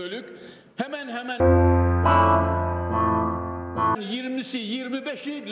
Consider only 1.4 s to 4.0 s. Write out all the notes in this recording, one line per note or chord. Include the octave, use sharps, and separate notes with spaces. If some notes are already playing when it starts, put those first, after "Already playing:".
Already playing: F2 F3
D3 A3 C#4 E4
A2 E3 A3
A2 E3 A3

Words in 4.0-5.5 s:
20'si 25'i